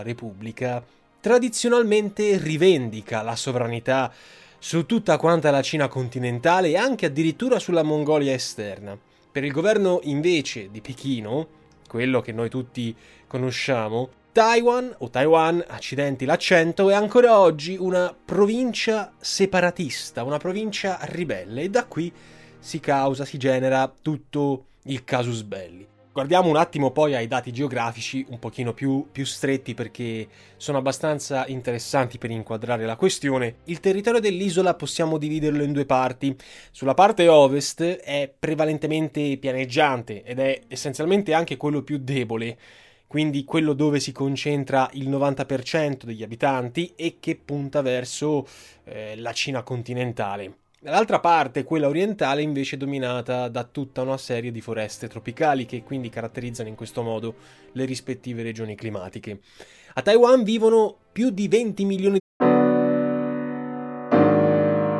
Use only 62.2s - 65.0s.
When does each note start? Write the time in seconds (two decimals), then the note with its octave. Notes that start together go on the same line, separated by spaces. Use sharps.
62.40 D3 F#3 B3 D4
64.11 G#2 D#3 F#3 A#3 D4